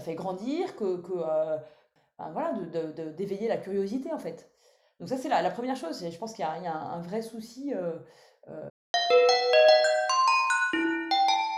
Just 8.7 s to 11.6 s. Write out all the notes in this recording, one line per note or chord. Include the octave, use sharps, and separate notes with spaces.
F5
B4
F#5
D#5
F#5
G6
C6
A#5
F#6
E4
G5
A5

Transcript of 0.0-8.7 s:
fait grandir, que, que ben voilà, d'éveiller la curiosité en fait. Donc ça, c'est la, la, première chose. Je pense qu'il y, y, a un vrai souci,